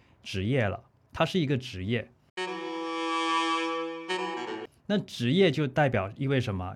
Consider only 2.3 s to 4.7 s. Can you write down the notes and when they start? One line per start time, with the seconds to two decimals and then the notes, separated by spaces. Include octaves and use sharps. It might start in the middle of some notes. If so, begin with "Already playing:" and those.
2.37 F#3
2.47 E3
4.09 F#3
4.18 E3
4.36 B2
4.47 A2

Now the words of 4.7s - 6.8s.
那职业就代表意味什么？